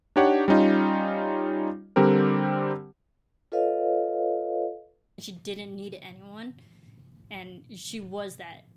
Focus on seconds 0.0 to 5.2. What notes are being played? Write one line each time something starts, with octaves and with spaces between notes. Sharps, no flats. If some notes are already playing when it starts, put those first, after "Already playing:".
D4 D#4 G4 C#5 F#5
G3 C#4 D#4 F4
D3 G3 C4 G4 A#4
F4 A4 B4 C#5 D#5 F5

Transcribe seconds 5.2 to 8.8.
She didn't need anyone and she was that.